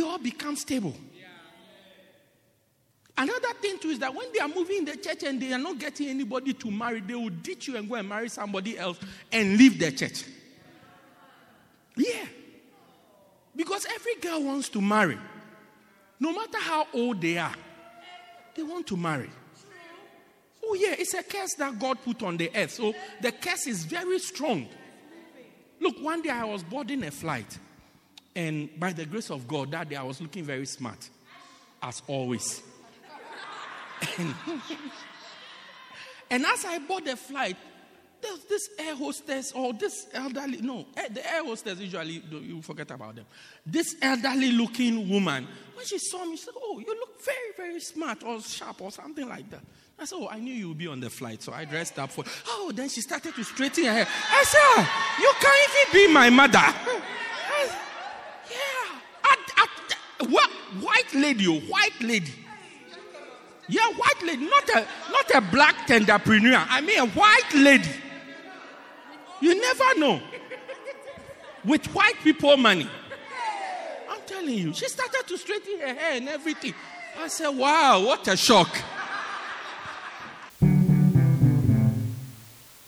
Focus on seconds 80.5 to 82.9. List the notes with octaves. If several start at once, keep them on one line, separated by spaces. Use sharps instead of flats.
D3 F#3
D3 F#3
C3 E3
B2 D3
B2
A2 C3